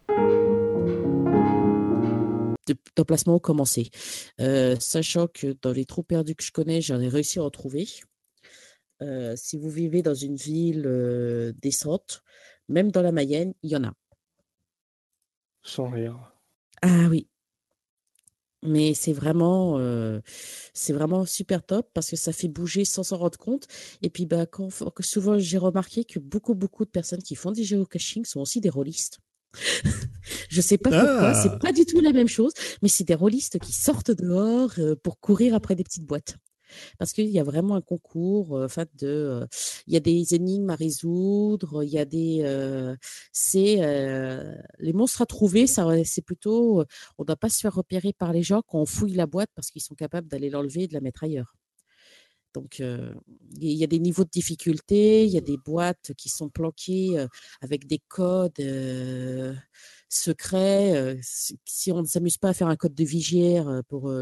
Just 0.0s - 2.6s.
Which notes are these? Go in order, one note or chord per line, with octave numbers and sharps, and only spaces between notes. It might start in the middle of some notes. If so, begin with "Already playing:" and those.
G#4
G#2 A#4
G#2
F2
C#3
F4
G#2 G#4
G#2
A#2
A#2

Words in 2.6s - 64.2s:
d'emplacements commencés. sachant que dans les trous perdus que je connais, j'en ai réussi à en trouver. Euh, si vous vivez dans une ville euh, décente, même dans la Mayenne, il y en a. Sans rire. Ah oui. Mais c'est vraiment, euh, c'est vraiment super top parce que ça fait bouger sans s'en rendre compte. Et puis, bah, quand, souvent, j'ai remarqué que beaucoup, beaucoup de personnes qui font du géocaching sont aussi des rôlistes. je sais pas pourquoi, c'est ah! pas du tout la même chose, mais c'est des rôlistes qui sortent dehors pour courir après des petites boîtes parce qu'il y a vraiment un concours, euh, de, euh, il y a des énigmes à résoudre, il y a des, euh, c'est les monstres à trouver, ça, c'est plutôt, on ne doit pas se faire repérer par les gens quand on fouille la boîte parce qu'ils sont capables d'aller l'enlever et de la mettre ailleurs. Donc, il y a des niveaux de difficulté, il y a des boîtes qui sont planquées avec des codes. Euh, si on ne s'amuse pas à faire un code de vigière euh, pour euh,